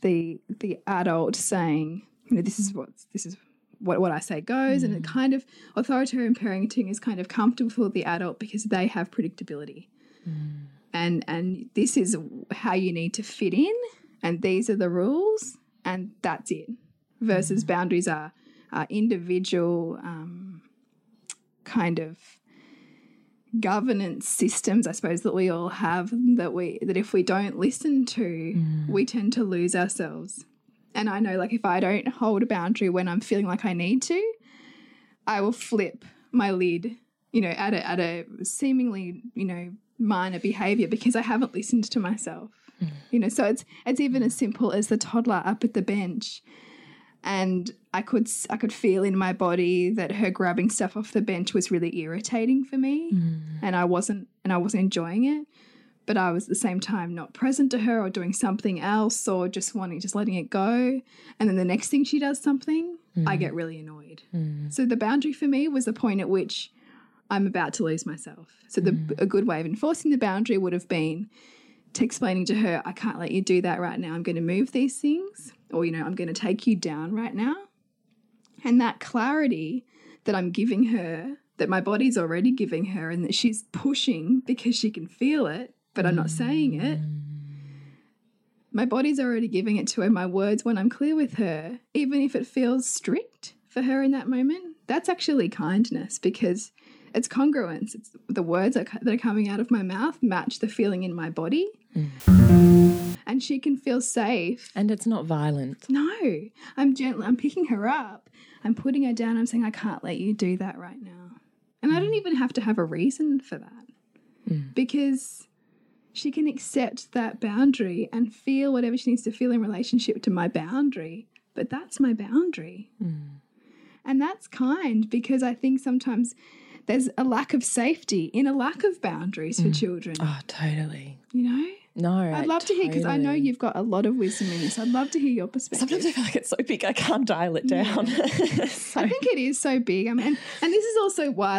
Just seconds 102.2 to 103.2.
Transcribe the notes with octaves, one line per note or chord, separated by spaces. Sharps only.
F#2
A#2
F3